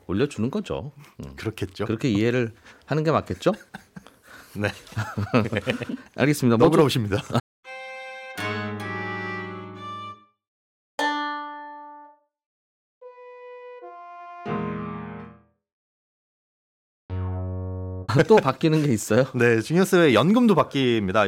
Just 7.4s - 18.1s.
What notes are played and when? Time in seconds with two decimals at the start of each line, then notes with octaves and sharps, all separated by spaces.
7.65 C5 G5
8.37 G#2 G#3 A3 C#5 F#5
8.80 F#3 D4 G4 G#5
9.75 D5
10.99 D4
13.03 B4
13.83 F4
14.46 E2 A#2 G#3
17.10 F#2